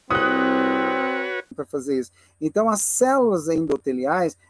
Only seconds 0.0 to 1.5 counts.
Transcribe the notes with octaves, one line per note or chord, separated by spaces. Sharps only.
C2 C4 F#4 B4 C#5 D#6 F#6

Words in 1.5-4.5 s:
para fazer isso? Então, as células endoteliais